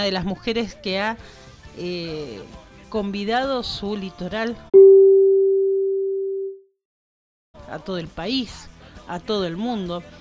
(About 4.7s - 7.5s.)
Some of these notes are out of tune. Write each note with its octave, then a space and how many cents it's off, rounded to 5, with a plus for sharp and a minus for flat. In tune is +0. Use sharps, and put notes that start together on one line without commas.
G4 -15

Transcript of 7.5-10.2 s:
a todo el país, a todo el mundo,